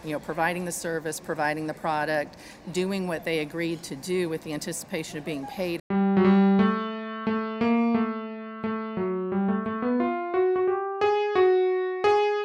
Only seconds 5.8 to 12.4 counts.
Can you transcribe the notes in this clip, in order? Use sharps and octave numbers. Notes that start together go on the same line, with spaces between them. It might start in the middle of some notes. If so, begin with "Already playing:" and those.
G3
F#3
G3
A3
A3
A#3
A3
A3
F#3
G3
A3
A3
B3
F4
F#4
F#4
G4
G#4
F#4
G#4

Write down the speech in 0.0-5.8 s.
you know, providing the service, providing the product, doing what they agreed to do with the anticipation of being paid